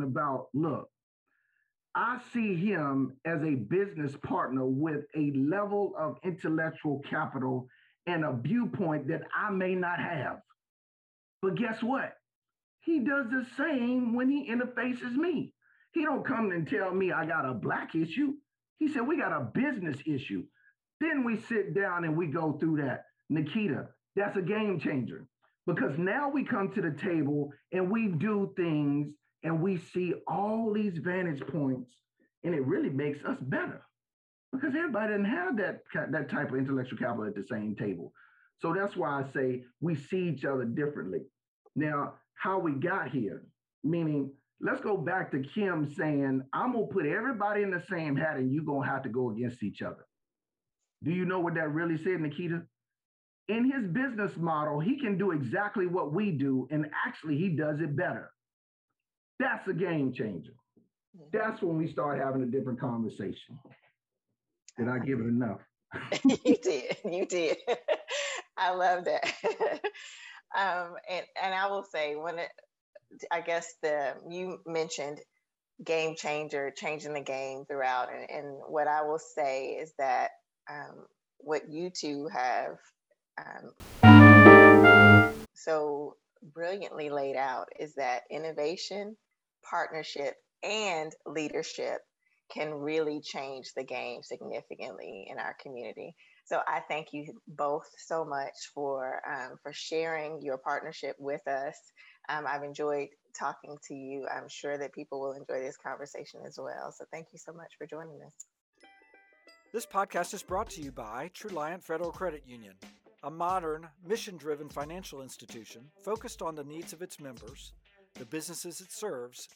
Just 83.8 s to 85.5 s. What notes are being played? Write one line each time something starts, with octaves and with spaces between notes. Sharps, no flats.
G#2 A3 D4 A#4
D5
D#4 G4 A4
F5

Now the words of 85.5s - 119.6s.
so brilliantly laid out is that innovation, partnership, and leadership can really change the game significantly in our community. So I thank you both so much for um, for sharing your partnership with us. Um, I've enjoyed talking to you. I'm sure that people will enjoy this conversation as well. So thank you so much for joining us. This podcast is brought to you by Truliant Federal Credit Union, a modern, mission driven financial institution focused on the needs of its members, the businesses it serves,